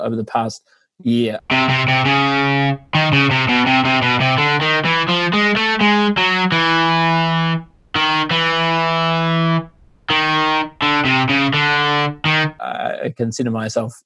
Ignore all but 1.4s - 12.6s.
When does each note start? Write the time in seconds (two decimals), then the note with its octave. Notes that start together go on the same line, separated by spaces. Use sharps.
1.52 C3
1.69 C3
1.88 C3
2.05 C#3
2.95 D#3
3.13 C#3
3.31 C3
3.49 B2
3.66 C3
3.85 C3
4.02 B2
4.20 C3
4.38 D3
4.61 D#3
4.85 E3
5.09 F3
5.34 G#3
5.57 A3
5.81 G#3
6.17 F#3
6.52 E3
7.96 D#3
8.31 E3
10.10 D#3
10.82 D3
11.05 C3
11.29 C#3
11.54 D3
12.26 D#3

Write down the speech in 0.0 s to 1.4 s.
over the past year,